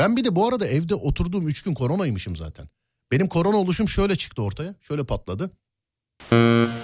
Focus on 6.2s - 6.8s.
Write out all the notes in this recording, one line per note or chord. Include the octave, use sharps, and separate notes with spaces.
A#2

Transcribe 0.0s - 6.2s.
Ben bir de bu arada evde oturduğum 3 gün koronaymışım zaten. Benim korona oluşum şöyle çıktı ortaya. Şöyle patladı.